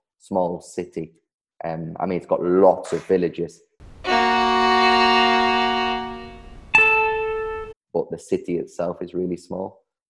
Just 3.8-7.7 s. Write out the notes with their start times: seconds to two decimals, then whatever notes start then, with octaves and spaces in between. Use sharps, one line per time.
4.05 A#3 F#4
6.75 A4 A5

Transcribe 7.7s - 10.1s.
but the city itself is really small.